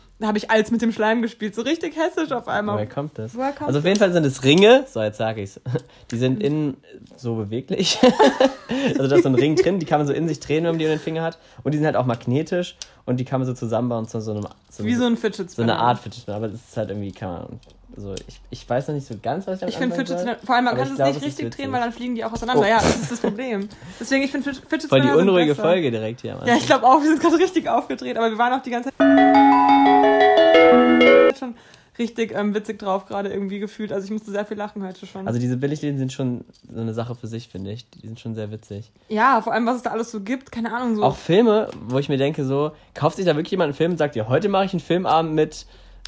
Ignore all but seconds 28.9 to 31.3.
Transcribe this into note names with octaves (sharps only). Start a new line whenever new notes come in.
C#4 E5
G#4 F#5
C#4 G#5
C#4 B5
C#4 G#5
G#4 F#5
G#4 E5
G#4 F#5
E4 E5
E4 B4
B3
E4
B4
G#4 C#5